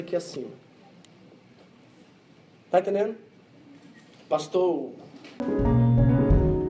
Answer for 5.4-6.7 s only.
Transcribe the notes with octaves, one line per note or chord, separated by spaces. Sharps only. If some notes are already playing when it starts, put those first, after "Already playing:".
Already playing: B3 C#4
G#3
A#2
B2 A#3
C#3 C#4
B3
G#3
D#3 F#3